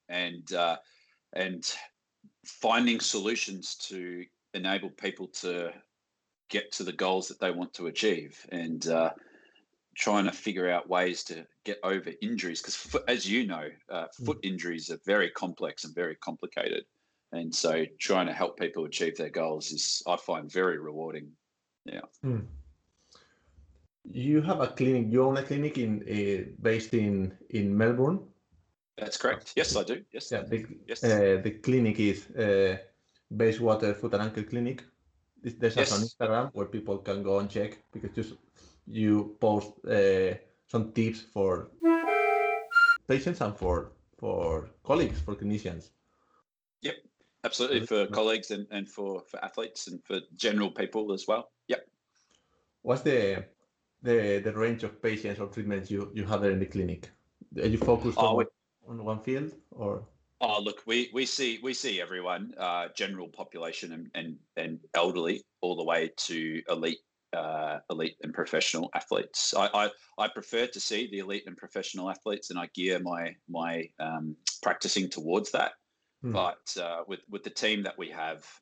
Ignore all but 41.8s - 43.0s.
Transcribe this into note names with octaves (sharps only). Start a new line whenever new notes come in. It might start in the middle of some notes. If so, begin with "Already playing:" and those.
E4
G#4 A4 E5 F5 G5
F6